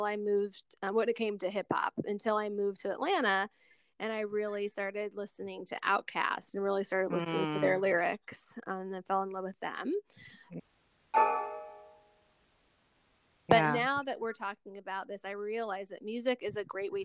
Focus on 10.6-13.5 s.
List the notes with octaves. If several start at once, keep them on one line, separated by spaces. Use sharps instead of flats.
G#4 A#4 D#5 F#5 G#5 A5